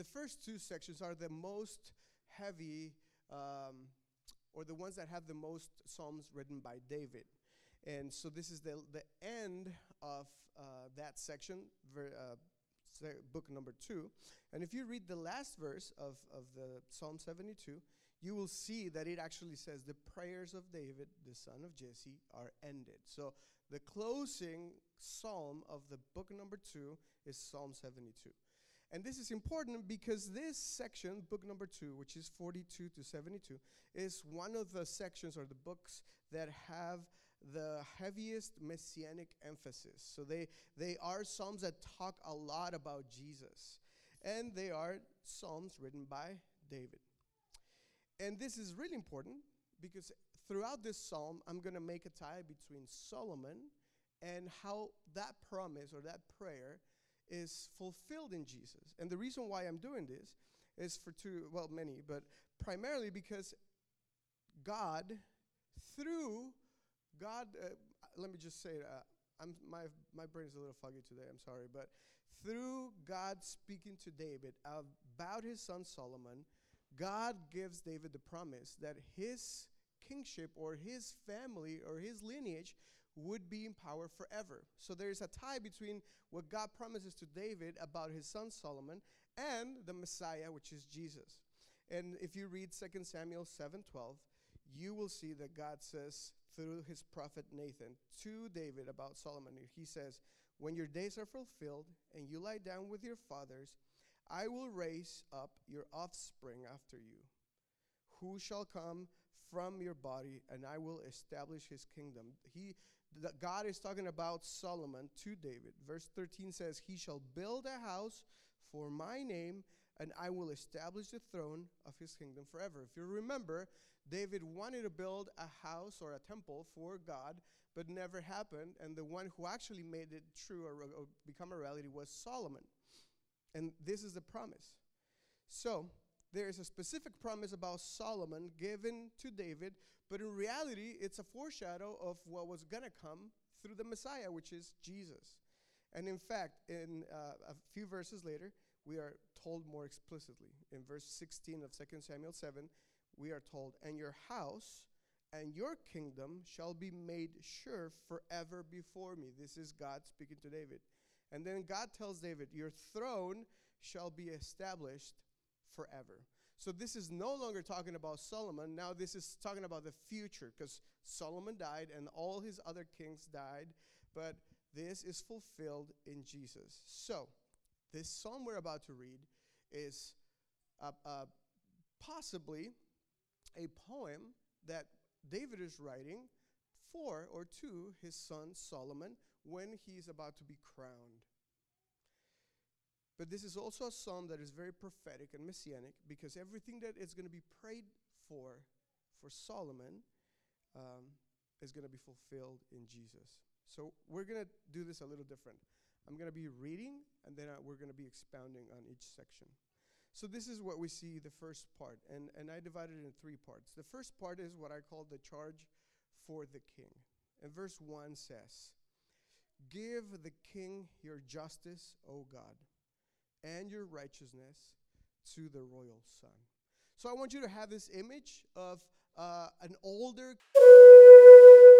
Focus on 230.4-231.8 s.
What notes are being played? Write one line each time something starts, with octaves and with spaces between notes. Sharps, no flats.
C#5
B4